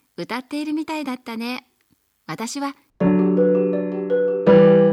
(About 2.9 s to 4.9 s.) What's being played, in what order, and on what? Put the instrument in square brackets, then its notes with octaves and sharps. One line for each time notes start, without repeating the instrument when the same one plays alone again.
[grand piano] D3 F#3 [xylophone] D5
[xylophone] G4
B4
G4
D5
G4
B4
G4
[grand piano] E3 G3 [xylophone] D5
[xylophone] G4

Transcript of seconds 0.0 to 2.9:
歌っているみたいだったね。私は